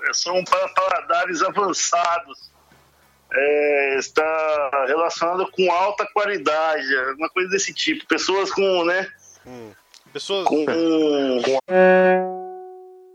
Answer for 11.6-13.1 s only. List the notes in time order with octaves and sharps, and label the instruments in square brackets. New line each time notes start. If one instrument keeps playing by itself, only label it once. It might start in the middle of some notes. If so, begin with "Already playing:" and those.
[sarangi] F#3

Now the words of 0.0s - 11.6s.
são paladares avançados. É, está relacionado com alta qualidade, uma coisa desse tipo. Pessoas com, né, Pessoas. com, Com